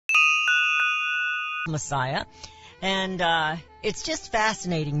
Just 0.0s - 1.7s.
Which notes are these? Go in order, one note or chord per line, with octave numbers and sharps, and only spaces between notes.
E7
D#6 D#7 F7
F#6
F#6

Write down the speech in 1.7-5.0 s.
Messiah. And, uh, it's just fascinating